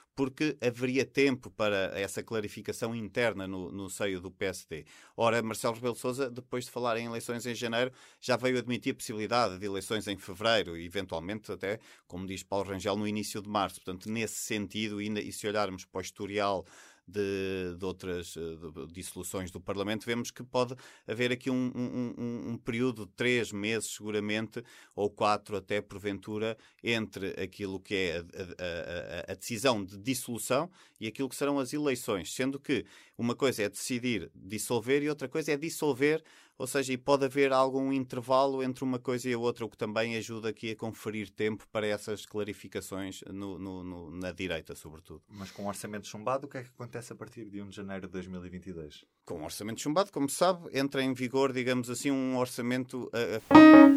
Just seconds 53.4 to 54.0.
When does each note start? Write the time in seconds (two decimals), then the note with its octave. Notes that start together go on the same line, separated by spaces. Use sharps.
53.51 C#4
53.55 D#4
53.73 C#4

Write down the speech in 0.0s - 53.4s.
porque haveria tempo para essa clarificação interna no, no seio do PSD. Ora, Marcelo Rebelo de Sousa, depois de falar em eleições em janeiro, já veio admitir a possibilidade de eleições em fevereiro eventualmente até, como diz Paulo Rangel, no início de março. Portanto, nesse sentido, e se olharmos para o historial de, de outras eh, de, dissoluções do Parlamento, vemos que pode haver aqui um, um, um, período de três meses, seguramente, ou quatro até porventura, entre aquilo que é a, a, a, decisão de dissolução e aquilo que serão as eleições, sendo que uma coisa é decidir dissolver e outra coisa é dissolver ou seja, e pode haver algum intervalo entre uma coisa e a outra, o que também ajuda aqui a conferir tempo para essas clarificações no, no, no, na direita, sobretudo. Mas com o orçamento chumbado, o que é que acontece a partir de 1 de janeiro de 2022? Com o orçamento chumbado, como sabe, entra em vigor, digamos assim, um orçamento a, a